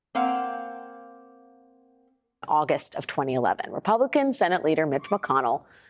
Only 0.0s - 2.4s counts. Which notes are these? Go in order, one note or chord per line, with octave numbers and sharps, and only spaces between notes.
A#3 C4 F5 F#5